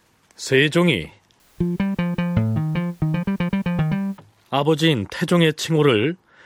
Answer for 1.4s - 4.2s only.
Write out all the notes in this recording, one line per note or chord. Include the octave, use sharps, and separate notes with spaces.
F3
G3
F3
F3
A2
D#3
F3
D#3
F3
G3
F3
G3
F3
D#3
G3